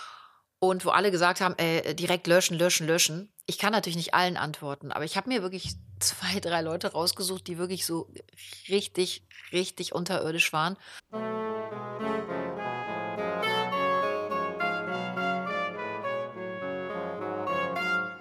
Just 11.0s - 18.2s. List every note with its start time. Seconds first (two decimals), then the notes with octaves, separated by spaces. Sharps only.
11.12 B2 F#3 A3
11.42 A2 G#3
11.70 B2 G#3
11.99 F#2 C#3 G#3 A3
12.28 F#2 C#3 F3 G#3 A3
12.57 B2 G#3 G#4
12.86 A2 F3 G#3
13.15 F#2 F3 G#3
13.43 B2 F#3 A4
13.72 F#2 C#3 F#3 C#5
14.01 G#2 G#3
14.30 F#2 F3 G#3 C#5
14.59 G#2 F3 G#3 F5
14.87 B2 F#3 F5
15.16 F#2 C#3 F#3 F5
15.45 G#2 F3 G#3 D5
15.74 A2 G#3 B4
16.03 B2 G#3 C#5
16.32 A2 F#3 C#5
16.60 F#2 C#3 F#3
16.90 F#2 F3 G#3
17.18 G#2 F#3
17.47 F#2 C#3 F3 C#5
17.76 G#2 F#3 F5